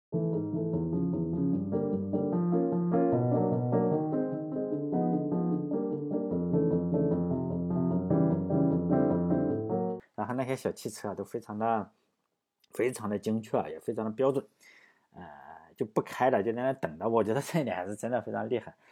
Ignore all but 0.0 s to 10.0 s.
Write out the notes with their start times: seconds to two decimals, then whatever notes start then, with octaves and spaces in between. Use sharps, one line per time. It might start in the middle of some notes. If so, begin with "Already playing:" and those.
0.12 E3 A3
0.33 G#2
0.53 E3 A3
0.73 E2
0.93 C#3 F3
1.13 E2
1.33 C#3 F3
1.53 G2
1.72 D3 G3 A#3
1.92 G2
2.13 D3 G3 A#3
2.32 F3
2.52 A#3 C#4 F4
2.72 F3
2.91 A#3 C#4 F4
3.12 B2
3.31 F#3 A#3 D4
3.51 B2
3.72 F#3 A#3 D4
3.91 D#3
4.12 G#3 C4
4.32 D#3
4.52 G#3 C4
4.71 D3
4.92 F3 G#3 B3 D#4
5.12 D3
5.32 F3 G#3 B3 D#4
5.51 D3
5.71 G3 A#3 D4
5.91 D3
6.11 G3 A#3 D4
6.31 F2
6.50 C#3 E3 A3 D4
6.70 F2
6.91 C#3 E3 A3 D4
7.11 F2
7.30 C3 F3
7.50 F2
7.70 C3 F3
7.90 F#2
8.10 C#3 E3 G3
8.30 F#2
8.50 C#3 E3 G3
8.70 F2
8.90 D3 G3 C4 E4
9.10 F2
9.30 D3 G3 C4 E4
9.49 A2
9.69 F#3 A#3